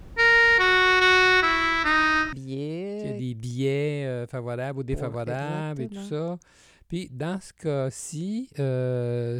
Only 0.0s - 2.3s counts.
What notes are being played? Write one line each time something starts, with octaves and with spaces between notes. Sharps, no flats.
A#4
F#4
F#4
E4
D#4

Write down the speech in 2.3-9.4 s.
qu'il y a billet. des euh, favorables ou défavorables et tout ça. Puis dans ce cas-ci, euh,